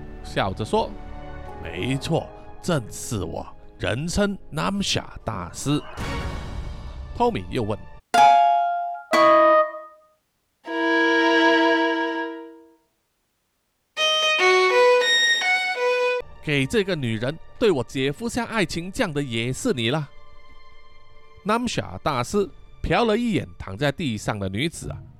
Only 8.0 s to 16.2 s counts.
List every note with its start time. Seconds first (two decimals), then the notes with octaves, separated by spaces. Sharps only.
8.14 F5 G#5
9.13 E4 D#5 C#6
10.70 E4 A#4
13.97 D#5
14.38 F#4
14.73 B4
15.04 A#6
15.44 F#5
15.78 B4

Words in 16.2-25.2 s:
：“给这个女人对我姐夫下爱情降的也是你了？”Namsha 大师。瞟了一眼躺在地上的女子啊，